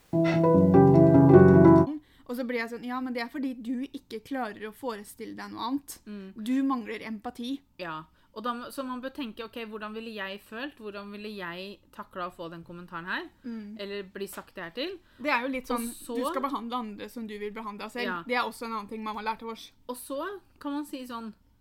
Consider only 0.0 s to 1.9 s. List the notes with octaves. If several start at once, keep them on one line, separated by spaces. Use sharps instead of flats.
E3
E3
B4
F#2
C#3 G4
E3
C#3
G4
F#2 F#4
E3
E4